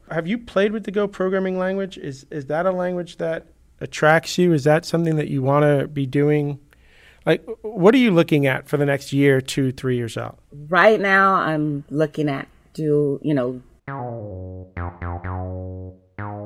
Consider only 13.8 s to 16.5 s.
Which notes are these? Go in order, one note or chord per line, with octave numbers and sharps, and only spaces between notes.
C#3
B2
A#2
G#2
F#2
F2
F2
F#2
G#2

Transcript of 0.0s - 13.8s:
Have you played with the Go programming language? Is is that a language that attracts you? Is that something that you want to be doing? Like, what are you looking at for the next year, two, three years out? Right now, I'm looking at do you know